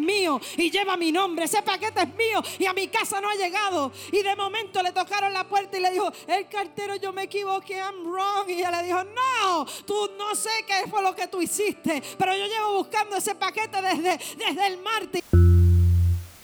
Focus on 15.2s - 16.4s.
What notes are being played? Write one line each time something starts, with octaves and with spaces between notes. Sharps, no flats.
F2